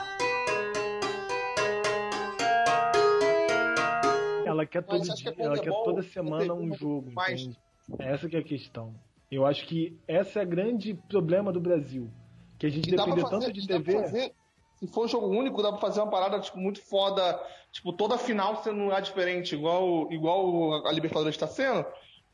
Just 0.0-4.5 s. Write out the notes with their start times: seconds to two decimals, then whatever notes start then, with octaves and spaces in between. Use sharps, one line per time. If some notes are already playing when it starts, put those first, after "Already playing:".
Already playing: G4
0.20 B3
0.47 G#3
0.75 G#3
1.02 G4
1.29 B3
1.57 G#3
1.84 G#3
2.12 G4
2.39 A#3
2.66 D#3
2.94 G#4
3.21 E4
3.49 A#3
3.77 D#3
4.03 G#4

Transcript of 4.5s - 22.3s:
ela, quer, todo dia, que ela quer toda semana um jogo. Mais. Essa que é a questão. Eu acho que esse é o grande problema do Brasil. Que a gente depende tanto de TV. se for um jogo único, dá pra fazer uma parada tipo, muito foda. Tipo, toda final sendo um lugar diferente, igual, igual a Libertadores está sendo